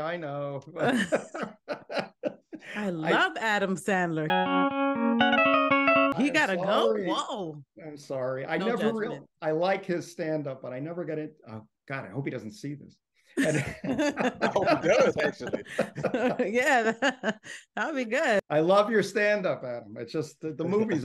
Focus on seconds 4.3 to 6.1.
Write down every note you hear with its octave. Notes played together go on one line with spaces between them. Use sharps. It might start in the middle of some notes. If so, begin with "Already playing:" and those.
Already playing: F#3 G#5
C#4
C#4
A#3
C#4 F#5
F#5
E5
C#4
D#5
C#4 C#5
E5
C#4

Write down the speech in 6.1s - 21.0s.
He I'm gotta sorry. go. Whoa. I'm sorry. I No never really, I like his stand up, but I never got it. Oh God, I hope he doesn't see this. And I hope he does actually. yeah, that would be good. I love your stand up, Adam. It's just the, the movies.